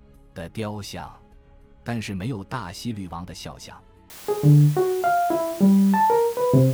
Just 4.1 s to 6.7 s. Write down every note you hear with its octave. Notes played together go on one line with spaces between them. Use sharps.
G#4
D3
F#4
F5
E4
G3
A5
A#4
B4
C3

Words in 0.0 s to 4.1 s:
的雕像，但是没有大希律王的肖像。